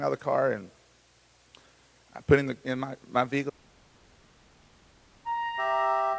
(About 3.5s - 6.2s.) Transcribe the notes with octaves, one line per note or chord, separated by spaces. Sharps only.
A#5
G4 E5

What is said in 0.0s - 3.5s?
out of the car, and I put him in, the, in my, my vehicle,